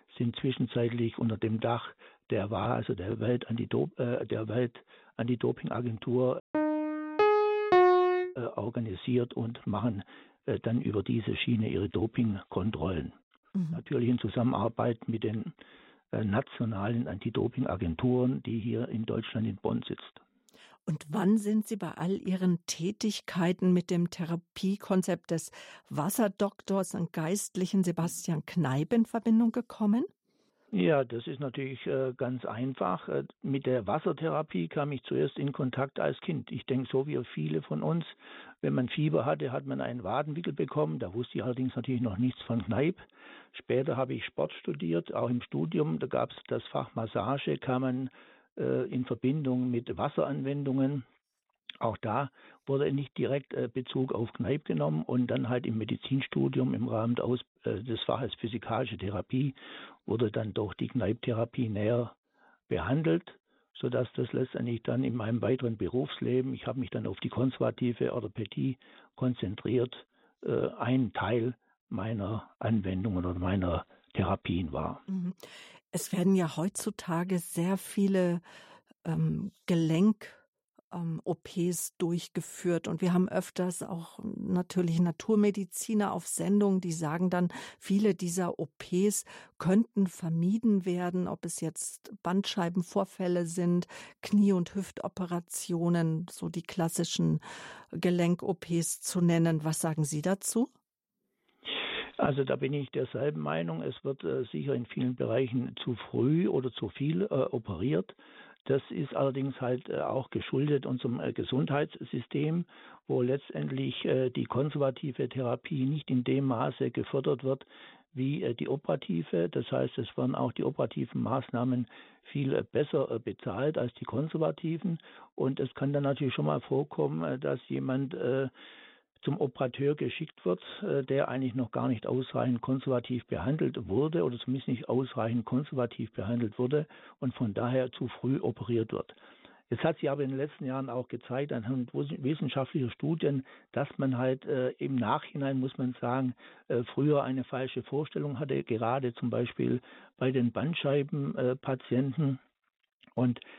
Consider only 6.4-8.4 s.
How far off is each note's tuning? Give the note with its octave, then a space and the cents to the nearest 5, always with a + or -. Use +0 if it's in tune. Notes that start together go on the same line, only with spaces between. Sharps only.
D#4 -30
G#4 +15
F#4 -40